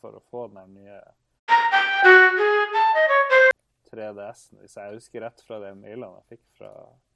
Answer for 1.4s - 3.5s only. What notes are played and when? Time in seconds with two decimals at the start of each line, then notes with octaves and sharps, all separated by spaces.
1.49 A#5
1.72 G5
2.04 F#4
2.38 G#4
2.73 A5
2.94 D#5
3.08 C#5
3.30 C5